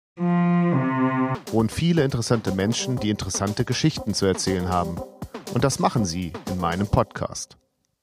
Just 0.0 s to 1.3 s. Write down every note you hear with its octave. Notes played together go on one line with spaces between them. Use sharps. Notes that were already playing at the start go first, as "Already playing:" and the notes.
F3
C3